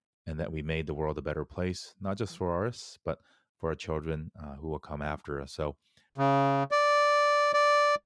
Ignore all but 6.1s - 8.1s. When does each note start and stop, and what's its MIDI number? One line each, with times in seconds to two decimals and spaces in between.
6.18 6.63 49
6.71 7.52 74
7.54 7.95 74